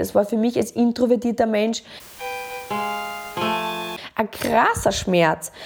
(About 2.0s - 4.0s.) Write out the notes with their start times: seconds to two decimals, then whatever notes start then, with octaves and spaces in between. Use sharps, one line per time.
2.19 B4 G5
2.70 G#3 F5
3.37 F3 A3 G#5 A5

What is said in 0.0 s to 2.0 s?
Das war für mich als introvertierter Mensch